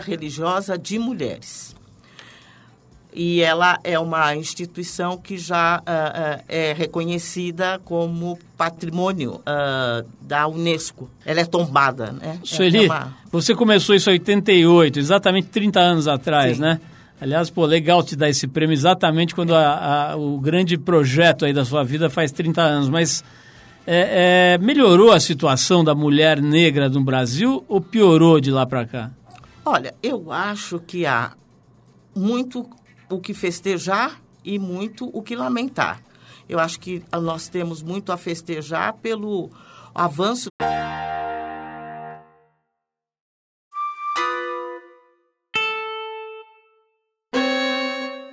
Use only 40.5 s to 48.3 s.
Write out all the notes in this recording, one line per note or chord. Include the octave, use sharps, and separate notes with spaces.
D#2 A#4 F5 G5
D6
F4 B4 D#6
A4
C4 C#5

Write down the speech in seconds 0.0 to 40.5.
religiosa de mulheres. E ela é uma instituição que já uh, uh, é reconhecida como patrimônio uh, da Unesco. Ela é tombada, né? Sueli, é uma... você começou isso em 88, exatamente 30 anos atrás, Sim. né? Aliás, pô, legal te dar esse prêmio exatamente quando a, a, o grande projeto aí da sua vida faz 30 anos, mas é, é, melhorou a situação da mulher negra no Brasil ou piorou de lá para cá? Olha, eu acho que há muito o que festejar e muito o que lamentar. Eu acho que nós temos muito a festejar pelo avanço